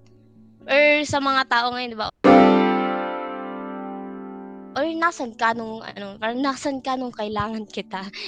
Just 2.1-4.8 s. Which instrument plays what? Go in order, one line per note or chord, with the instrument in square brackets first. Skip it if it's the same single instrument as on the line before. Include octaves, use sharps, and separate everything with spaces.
[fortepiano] G3 C4 D4 F4 G4 A4